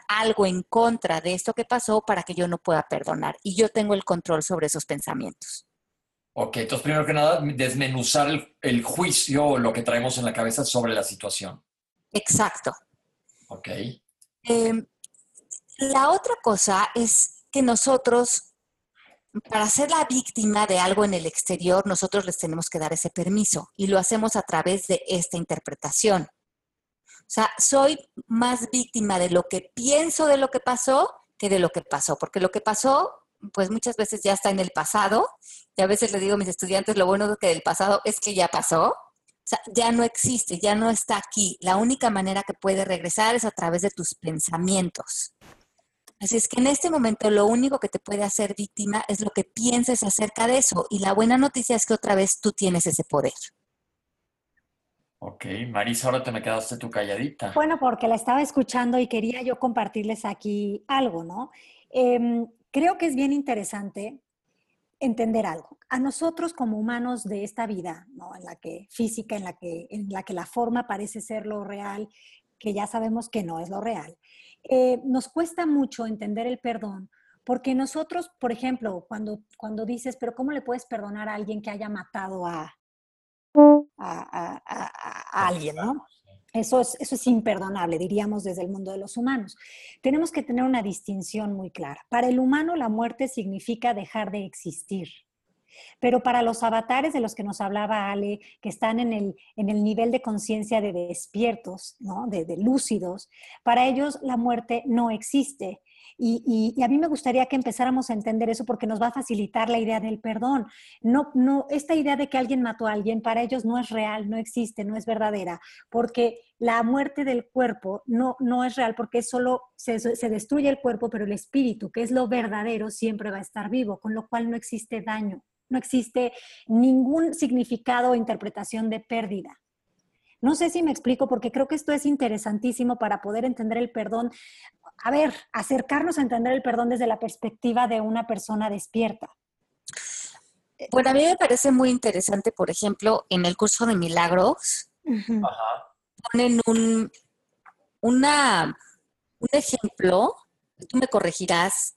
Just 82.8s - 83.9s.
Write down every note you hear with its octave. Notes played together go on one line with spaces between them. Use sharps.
D4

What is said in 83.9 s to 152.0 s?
a, alguien, no? Eso es, eso es imperdonable, diríamos desde el mundo de los humanos. Tenemos que tener una distinción muy clara. Para el humano la muerte significa dejar de existir. Pero para los avatares de los que nos hablaba Ale, que están en el, en el nivel de conciencia de despiertos, ¿no? de, lúcidos, para ellos la muerte no existe. Y, y, a mí me gustaría que empezáramos a entender eso porque nos va a facilitar la idea del perdón. No, no, esta idea de que alguien mató a alguien para ellos no es real, no existe, no es verdadera, porque la muerte del cuerpo no, no es real porque solo se, se destruye el cuerpo, pero el espíritu, que es lo verdadero, siempre va a estar vivo, con lo cual no existe daño no existe ningún significado o interpretación de pérdida. No sé si me explico porque creo que esto es interesantísimo para poder entender el perdón. A ver, acercarnos a entender el perdón desde la perspectiva de una persona despierta. Bueno, a mí me parece muy interesante, por ejemplo, en el curso de milagros, ponen un, una, un ejemplo, tú me corregirás,